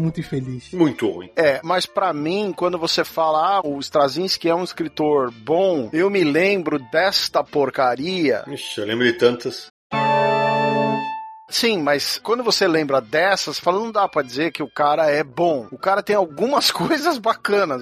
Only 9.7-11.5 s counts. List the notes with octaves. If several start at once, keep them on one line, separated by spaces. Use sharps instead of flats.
C#3 A3 D5 A5